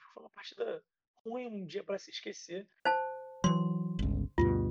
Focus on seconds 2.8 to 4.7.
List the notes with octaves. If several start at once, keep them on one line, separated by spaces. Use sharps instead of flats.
C5 A5
E3 F#3 C6
G1 C#2
D2 G2 B2 F4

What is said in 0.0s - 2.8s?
Foi uma partida ruim, um dia para se esquecer.